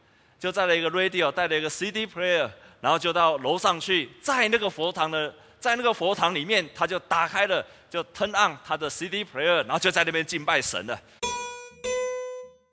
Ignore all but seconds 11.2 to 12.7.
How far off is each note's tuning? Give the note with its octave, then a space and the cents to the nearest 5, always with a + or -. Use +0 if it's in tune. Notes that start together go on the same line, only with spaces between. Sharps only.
B4 -25
B4 +35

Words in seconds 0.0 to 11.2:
就带了一个 radio，带了一个 CD player，然后就到楼上去，在那个佛堂的，在那个佛堂里面，他就打开了，就 turn on 他的 CD player，然后就在那边敬拜神了。